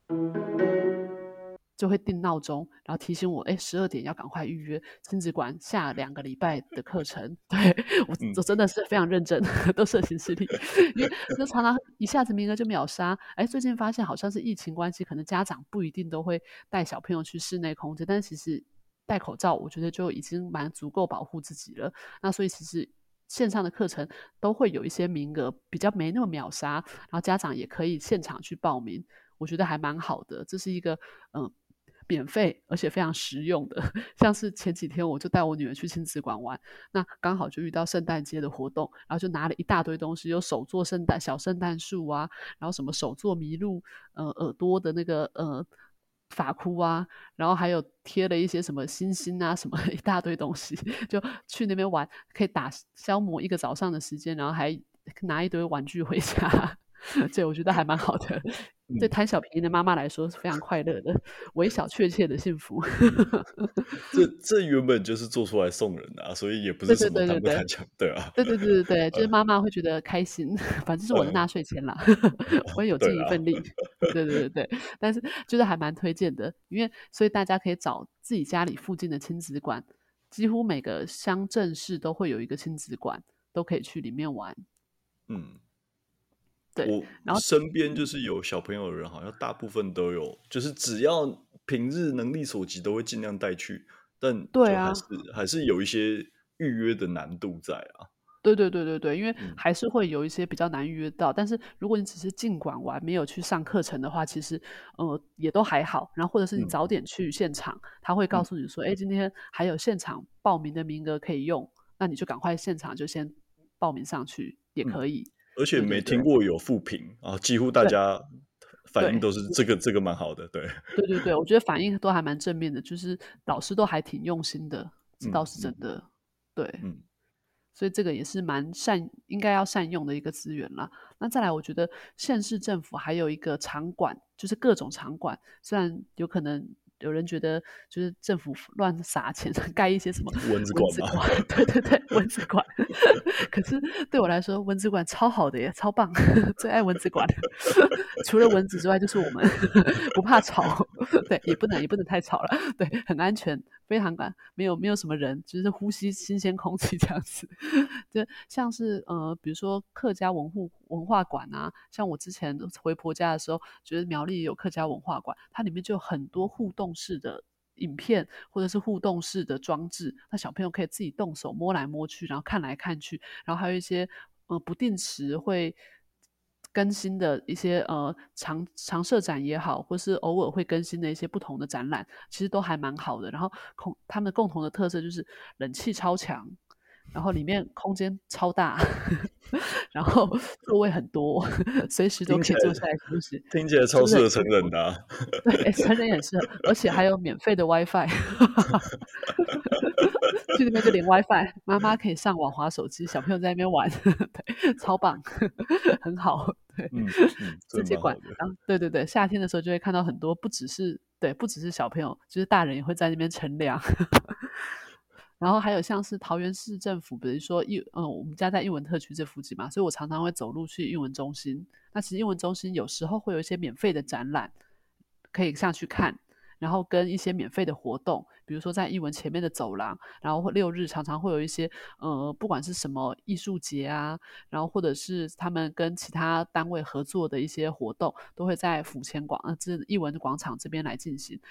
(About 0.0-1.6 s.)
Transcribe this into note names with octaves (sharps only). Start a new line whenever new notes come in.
E3
G#3
E3
F#3
F#3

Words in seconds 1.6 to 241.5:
就会定闹钟，然后提醒我，哎，十二点要赶快预约亲子馆下两个礼拜的课程。对，我，我真的是非常认真，都设行事历，因为就常常一下子名额就秒杀。哎，最近发现好像是疫情关系，可能家长不一定都会带小朋友去室内空间，但其实。戴口罩，我觉得就已经蛮足够保护自己了。那所以其实线上的课程都会有一些名额，比较没那么秒杀，然后家长也可以现场去报名，我觉得还蛮好的。这是一个嗯免费而且非常实用的。像是前几天我就带我女儿去亲子馆玩，那刚好就遇到圣诞节的活动，然后就拿了一大堆东西，有手做圣诞小圣诞树啊，然后什么手做麋鹿呃耳朵的那个呃。发箍啊，然后还有贴了一些什么星星啊，什么一大堆东西，就去那边玩，可以打消磨一个早上的时间，然后还拿一堆玩具回家，这我觉得还蛮好的。对贪小便宜的妈妈来说是非常快乐的，微小确切的幸福。这这原本就是做出来送人的啊，所以也不是什么贪不贪抢，对啊。对对对对对，就是妈妈会觉得开心，反正是我的纳税钱啦，我也有尽一份力。对对对对，但是就是还蛮推荐的，因为所以大家可以找自己家里附近的亲子馆，几乎每个乡镇市都会有一个亲子馆，都可以去里面玩。嗯。我然后身边就是有小朋友的人，好像大部分都有，就是只要平日能力所及，都会尽量带去。但对啊，还是还是有一些预约的难度在啊。对对对对对，因为还是会有一些比较难预约到。嗯、但是如果你只是尽管玩，没有去上课程的话，其实呃也都还好。然后或者是你早点去现场，嗯、他会告诉你说：“哎、嗯，今天还有现场报名的名额可以用，那你就赶快现场就先报名上去也可以。嗯”而且没听过有负评啊，几乎大家反应都是这个这个蛮好的，对。对对对，我觉得反应都还蛮正面的，就是老师都还挺用心的，这倒是真的，嗯、对，嗯，所以这个也是蛮善应该要善用的一个资源啦。那再来，我觉得县市政府还有一个场馆，就是各种场馆，虽然有可能。有人觉得就是政府乱撒钱 盖一些什么蚊子馆嘛？对对对，蚊子馆。可是对我来说，蚊子馆超好的耶，超棒，最爱蚊子馆。除了蚊子之外，就是我们不怕吵，对，也不能也不能太吵了，对，很安全，非常感没有没有什么人，就是呼吸新鲜空气这样子。就像是呃，比如说客家文物文化馆啊，像我之前回婆家的时候，觉得苗栗有客家文化馆，它里面就有很多互动式的。影片或者是互动式的装置，那小朋友可以自己动手摸来摸去，然后看来看去，然后还有一些呃不定时会更新的一些呃常常设展也好，或是偶尔会更新的一些不同的展览，其实都还蛮好的。然后共他们共同的特色就是冷气超强。然后里面空间超大，然后座位很多，随时都可以坐下来休息。听起来超适合成人的，啊，对，成人也适合，而且还有免费的 WiFi，去那边就连 WiFi，妈妈可以上网滑手机，小朋友在那边玩，对，超棒，很好，对，嗯嗯，这些馆，然后对对对，夏天的时候就会看到很多，不只是对，不只是小朋友，就是大人也会在那边乘凉。然后还有像是桃园市政府，比如说英，嗯，我们家在英文特区这附近嘛，所以我常常会走路去英文中心。那其实英文中心有时候会有一些免费的展览，可以上去看。然后跟一些免费的活动，比如说在艺文前面的走廊，然后六日常常会有一些呃，不管是什么艺术节啊，然后或者是他们跟其他单位合作的一些活动，都会在府前广呃这艺文广场这边来进行。